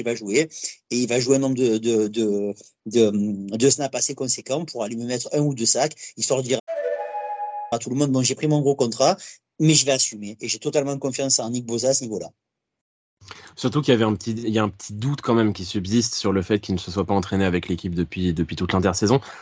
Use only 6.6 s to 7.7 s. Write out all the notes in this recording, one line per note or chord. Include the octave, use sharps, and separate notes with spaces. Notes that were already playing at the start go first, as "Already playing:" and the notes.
E5
D5
B4
D5
G#5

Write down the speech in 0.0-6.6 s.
va jouer et il va jouer un nombre de de de de, de snaps assez conséquent pour aller me mettre un ou deux sacs, histoire de dire